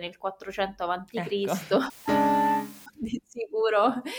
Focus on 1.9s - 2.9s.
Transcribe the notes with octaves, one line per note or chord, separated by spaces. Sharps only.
C#3 G#3 D4 A5